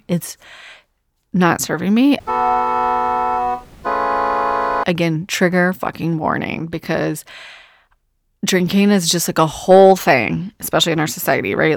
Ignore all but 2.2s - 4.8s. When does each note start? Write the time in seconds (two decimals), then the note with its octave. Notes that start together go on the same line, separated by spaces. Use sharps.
2.27 B3 F#4 A4
3.85 A3 C#4 F4 G#4 B4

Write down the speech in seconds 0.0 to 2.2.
It's not serving me.